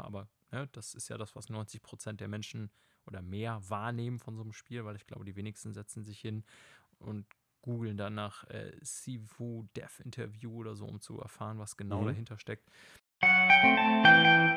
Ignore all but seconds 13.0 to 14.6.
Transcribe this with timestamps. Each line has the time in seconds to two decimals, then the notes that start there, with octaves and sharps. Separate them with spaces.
13.23 F#3 F#5
13.50 G5
13.63 A3 C4
13.77 A5
14.04 E3 G5
14.25 G5